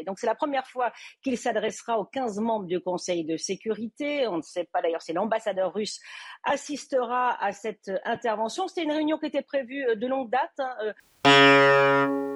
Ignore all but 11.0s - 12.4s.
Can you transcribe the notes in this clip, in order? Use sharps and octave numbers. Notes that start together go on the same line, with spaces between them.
C#3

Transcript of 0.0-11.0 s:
Et donc, c'est la première fois qu'il s'adressera aux 15 membres du Conseil de sécurité. On ne sait pas d'ailleurs si l'ambassadeur russe assistera à cette intervention. C'était une réunion qui était prévue de longue date hein,